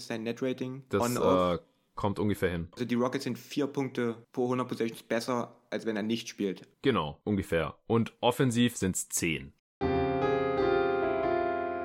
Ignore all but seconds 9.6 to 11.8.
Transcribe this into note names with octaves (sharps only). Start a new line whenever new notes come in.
F2 C#3 F3 G4
G#4
G4
F4
E4
F4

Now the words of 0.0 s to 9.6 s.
ist sein Net-Rating. Das äh, kommt ungefähr hin. Also die Rockets sind vier Punkte pro 100 Possessions besser, als wenn er nicht spielt. Genau, ungefähr. Und offensiv sind es zehn.